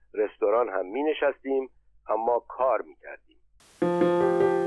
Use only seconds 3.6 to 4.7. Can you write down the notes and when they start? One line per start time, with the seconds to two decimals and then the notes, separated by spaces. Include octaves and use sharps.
3.82 F3
4.01 F3
4.21 G4
4.40 G4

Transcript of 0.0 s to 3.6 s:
رستوران هم می نشستیم اما کار می کردیم